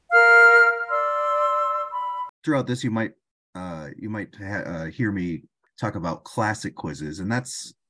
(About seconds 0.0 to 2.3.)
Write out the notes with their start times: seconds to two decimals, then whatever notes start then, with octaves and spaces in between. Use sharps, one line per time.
0.12 A#4 F5 F6
0.90 D5 C6 E6
1.92 B5